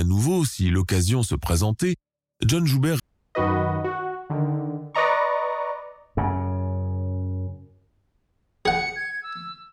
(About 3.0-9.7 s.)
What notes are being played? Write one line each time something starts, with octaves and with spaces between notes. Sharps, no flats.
F#2 D#3 F#4 B4 D#5
F#4
D3 D#3
B4 D5 D#5 A#5 C#6
F#2 C#3
G#4 F#5 C#7
G#6
E6